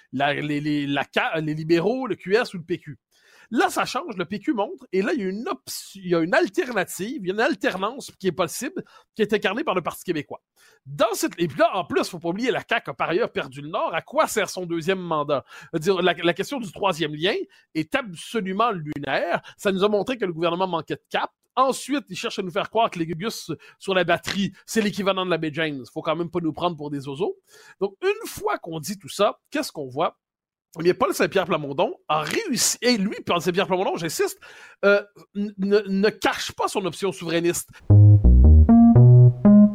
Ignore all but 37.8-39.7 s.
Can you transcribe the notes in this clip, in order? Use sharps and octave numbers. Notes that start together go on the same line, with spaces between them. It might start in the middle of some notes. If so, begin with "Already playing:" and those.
G#2
B1
D#2
A#3
B2
G#3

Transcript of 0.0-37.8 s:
les, les, libéraux, le QS ou le PQ. Là, ça change, le PQ montre, et là, il y a une il y a une alternative, il y a une alternance qui est possible, qui est incarnée par le Parti québécois. Dans cette, et puis là, en plus, faut pas oublier, la CAQ a par ailleurs perdu le Nord. À quoi sert son deuxième mandat? La question du troisième lien est absolument lunaire. Ça nous a montré que le gouvernement manquait de cap. Ensuite, ils cherchent à nous faire croire que les Gugus sur la batterie, c'est l'équivalent de la baie James. Faut quand même pas nous prendre pour des oiseaux. Donc, une fois qu'on dit tout ça, qu'est-ce qu'on voit? Eh bien, Paul Saint-Pierre Plamondon a réussi, et lui, Paul Saint-Pierre Plamondon, j'insiste, euh, ne, cache pas son option souverainiste.